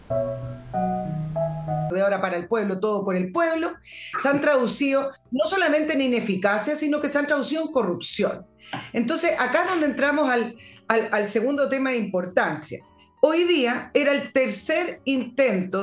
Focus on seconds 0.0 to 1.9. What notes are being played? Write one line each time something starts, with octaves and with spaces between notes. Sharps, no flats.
B2 C#5 E5
B2
F#3 D#5 F#5
D#3
D#3 E5 G#5
D#3 D#5 F#5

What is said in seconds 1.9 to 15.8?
de ahora para el pueblo, todo por el pueblo, se han traducido no solamente en ineficacia, sino que se han traducido en corrupción. Entonces, acá es donde entramos al, al, segundo tema de importancia. Hoy día era el tercer intento